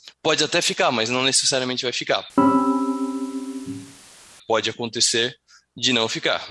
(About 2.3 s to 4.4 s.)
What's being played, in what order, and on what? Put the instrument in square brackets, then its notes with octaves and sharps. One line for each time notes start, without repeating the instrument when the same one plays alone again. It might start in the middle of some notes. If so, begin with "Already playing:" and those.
[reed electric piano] C4 C#4 G4 B5 E6